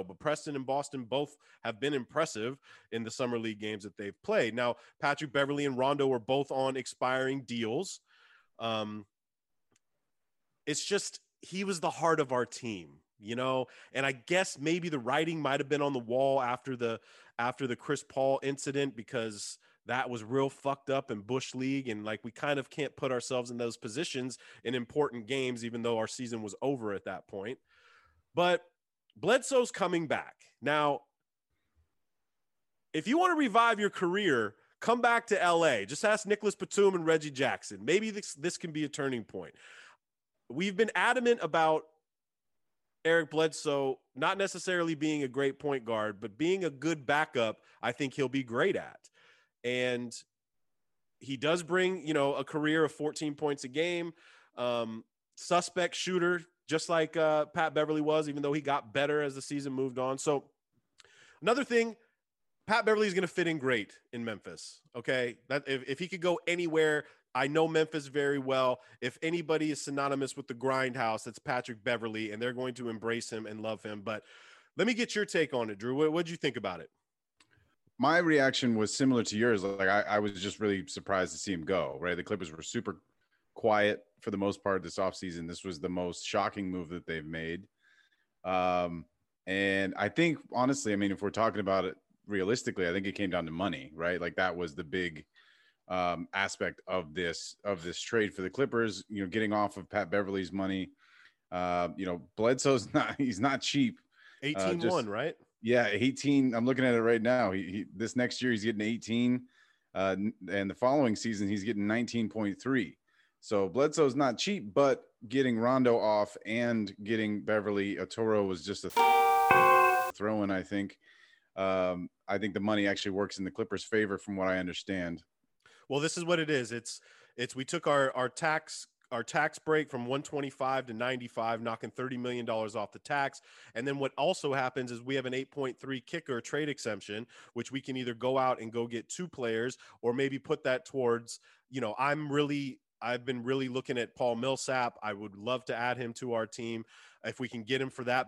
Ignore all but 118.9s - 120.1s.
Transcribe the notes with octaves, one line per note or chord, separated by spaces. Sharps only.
G4 A#4
F#4 C5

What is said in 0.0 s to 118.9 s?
But Preston and Boston both have been impressive in the summer league games that they've played. Now, Patrick Beverley and Rondo are both on expiring deals. Um, it's just he was the heart of our team you know and i guess maybe the writing might have been on the wall after the after the chris paul incident because that was real fucked up in bush league and like we kind of can't put ourselves in those positions in important games even though our season was over at that point. But bledsoe's coming back. Now if you want to revive your career come back to la just ask nicholas batum and reggie jackson. Maybe this this can be a turning point. We've been adamant about Eric Bledsoe not necessarily being a great point guard, but being a good backup, I think he'll be great at. And he does bring, you know, a career of 14 points a game, um, suspect shooter, just like uh, Pat Beverley was, even though he got better as the season moved on. So, another thing, Pat Beverley is going to fit in great in Memphis. Okay, that if, if he could go anywhere, I know Memphis very well. If anybody is synonymous with the grindhouse, it's Patrick Beverley, and they're going to embrace him and love him. But let me get your take on it, Drew. What what'd you think about it? My reaction was similar to yours. Like I, I was just really surprised to see him go. Right, the Clippers were super quiet for the most part this offseason. This was the most shocking move that they've made. Um, and I think honestly, I mean, if we're talking about it realistically, I think it came down to money, right? Like that was the big um, aspect of this of this trade for the Clippers. You know, getting off of Pat Beverley's money. Uh, you know, Bledsoe's not he's not cheap. 18 just- 1, right? Yeah, 18. I'm looking at it right now. He, he this next year he's getting 18, uh, and the following season he's getting 19.3. So Bledsoe's not cheap, but getting Rondo off and getting Beverley Oturu was just a